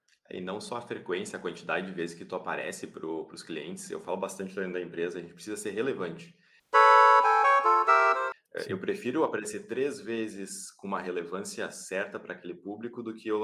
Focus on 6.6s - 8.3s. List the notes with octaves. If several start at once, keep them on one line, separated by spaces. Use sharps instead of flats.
A4 B4 C#5 B5
A4 G5 G#5
C#5 G5 C#6
F4 A4
G4 A#4 E5 E6
C5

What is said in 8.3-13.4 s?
É, Sim. Eu prefiro aparecer três vezes com uma relevância certa para aquele público do que eu